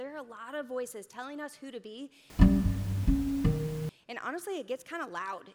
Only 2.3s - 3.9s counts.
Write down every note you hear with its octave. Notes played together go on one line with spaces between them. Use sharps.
G3 C#4
G2
C#4
D#3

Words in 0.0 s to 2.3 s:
There are a lot of voices telling us who to be,